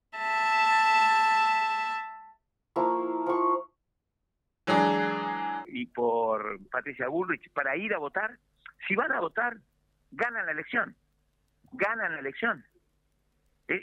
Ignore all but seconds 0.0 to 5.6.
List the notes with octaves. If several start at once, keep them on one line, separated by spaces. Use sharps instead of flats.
E5 A5
F3 A#3 E4 C#6
F3 C#6
E3 F#3 G#3 D4 G#4